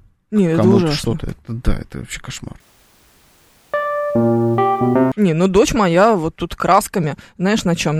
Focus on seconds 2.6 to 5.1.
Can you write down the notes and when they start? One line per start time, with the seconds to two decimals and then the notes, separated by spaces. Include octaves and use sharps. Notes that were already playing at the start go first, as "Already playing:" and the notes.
3.74 D5
4.15 A#2
4.58 G4
4.81 B2
4.95 C3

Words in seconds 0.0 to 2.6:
не, это ужасно. что-то, это, да, это вообще кошмар.